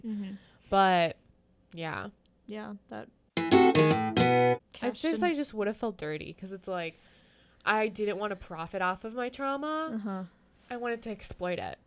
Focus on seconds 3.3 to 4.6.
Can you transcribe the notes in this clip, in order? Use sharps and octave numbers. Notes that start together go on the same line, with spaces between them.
E3
C3 F#4 A4
D#3 G#3
A2
B2 B3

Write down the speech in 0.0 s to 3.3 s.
Mm-hmm. But yeah, Yeah. That.